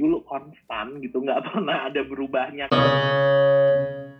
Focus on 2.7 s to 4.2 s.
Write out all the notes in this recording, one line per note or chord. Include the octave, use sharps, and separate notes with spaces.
C#3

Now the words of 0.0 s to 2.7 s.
dulu konstan gitu. Nggak pernah ada berubahnya